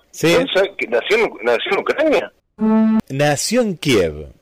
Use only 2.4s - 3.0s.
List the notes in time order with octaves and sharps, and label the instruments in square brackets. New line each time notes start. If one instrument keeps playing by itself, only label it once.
[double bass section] A3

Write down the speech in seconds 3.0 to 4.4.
Nació en Kiev,